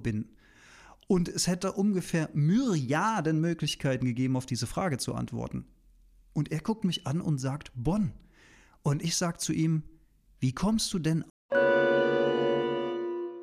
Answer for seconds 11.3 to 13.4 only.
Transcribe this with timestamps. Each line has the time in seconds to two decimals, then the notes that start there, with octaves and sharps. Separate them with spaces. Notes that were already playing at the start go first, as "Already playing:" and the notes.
11.52 D2 C#3 A#3 B3 F4 C#5 D5 F#6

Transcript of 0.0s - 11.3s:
bin? Und es hätte ungefähr Myriaden Möglichkeiten gegeben, auf diese Frage zu antworten. Und er guckt mich an und sagt Bonn. Und ich sag zu ihm, wie kommst du denn